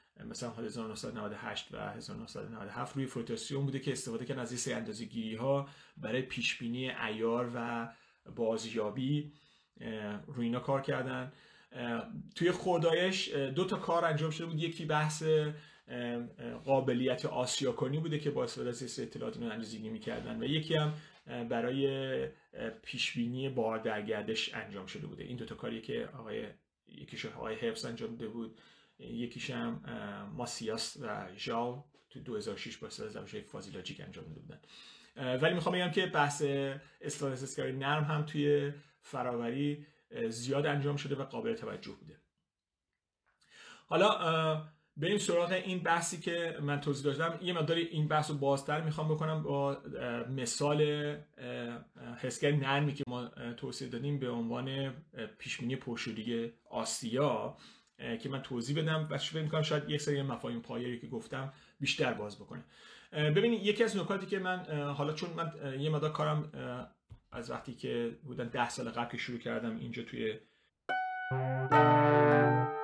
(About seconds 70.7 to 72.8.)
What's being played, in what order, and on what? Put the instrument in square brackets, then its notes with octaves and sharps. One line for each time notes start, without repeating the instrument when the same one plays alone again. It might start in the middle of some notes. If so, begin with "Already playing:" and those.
[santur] F#5
[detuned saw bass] C3
[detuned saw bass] B2 [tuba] D3 [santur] A4 D#5 F#5
[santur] G5